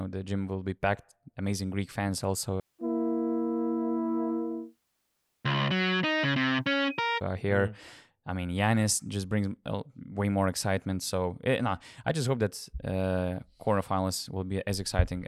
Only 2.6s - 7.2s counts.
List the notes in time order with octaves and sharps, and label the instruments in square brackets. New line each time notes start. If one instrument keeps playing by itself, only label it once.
[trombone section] A#3 E4
[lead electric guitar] C#2
F#3
D#4
C#3
C3
C#4
A#4